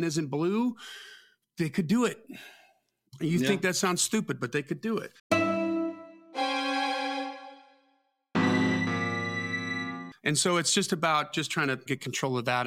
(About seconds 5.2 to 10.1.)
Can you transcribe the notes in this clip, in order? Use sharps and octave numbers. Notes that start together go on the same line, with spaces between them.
E4
C#4 C5 G5 G#5
G#1 E2 G#2 B2 F3 B6
A#2